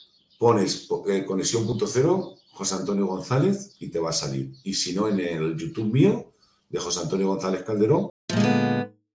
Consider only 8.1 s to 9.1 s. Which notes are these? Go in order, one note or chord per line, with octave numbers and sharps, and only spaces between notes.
A#2 D3 F3 G#3 B3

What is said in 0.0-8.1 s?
pones eh, conexión punto cero, José Antonio González, y te va a salir. Y si no, en el YouTube mío, de José Antonio González Calderón,